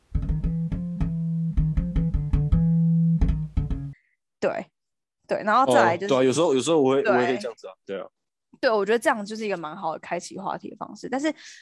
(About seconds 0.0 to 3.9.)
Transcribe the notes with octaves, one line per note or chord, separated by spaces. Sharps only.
D3
E3
D#3
E3
F3
E3
D#3
F3
E3
D3
D3
E3
E3
D#3
D3
C#3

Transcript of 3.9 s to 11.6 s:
对。对，然后再来就是、哦、对啊，有时候有时候我会我也可以这样子啊，对啊，对，我觉得这样就是一个蛮好的开启话题的方式。但是